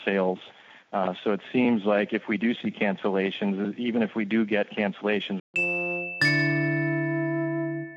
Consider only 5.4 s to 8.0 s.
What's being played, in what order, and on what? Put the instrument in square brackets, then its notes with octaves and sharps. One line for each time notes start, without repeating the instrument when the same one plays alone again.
[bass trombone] F3 [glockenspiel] E7
[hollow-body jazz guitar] D3 [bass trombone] E4 [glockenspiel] A6 C#7